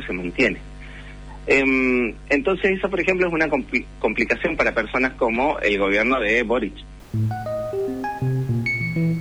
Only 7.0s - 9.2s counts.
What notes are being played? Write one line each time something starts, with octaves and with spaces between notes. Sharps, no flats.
A2
F#5
D#5
G4
C4
G#5
C3
A#2
C#7
E3
E3